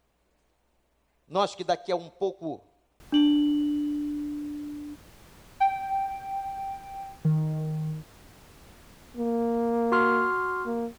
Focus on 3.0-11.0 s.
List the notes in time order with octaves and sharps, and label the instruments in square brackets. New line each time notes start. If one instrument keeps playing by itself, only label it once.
[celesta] D4 F#7
[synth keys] G5
D#3
[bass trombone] A#3
[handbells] F#4 C6 F6
[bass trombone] A#3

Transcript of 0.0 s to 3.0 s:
nós que daqui a um pouco